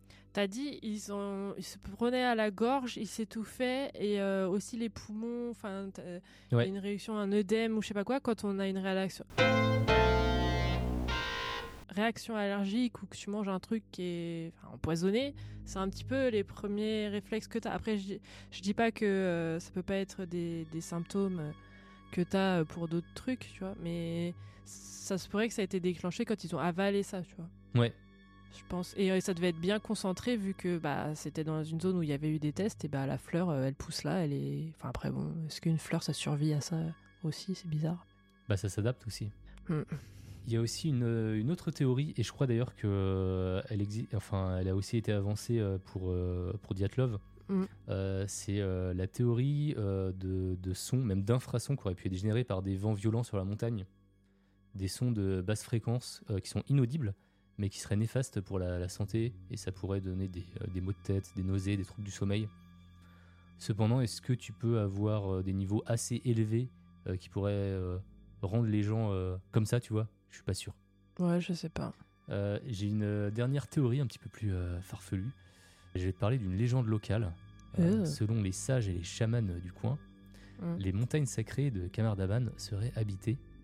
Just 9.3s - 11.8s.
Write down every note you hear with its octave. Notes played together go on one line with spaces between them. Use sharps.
A2 C4 B4 C5 F5
B1 A3 C5 D#5 F5
A#4 C5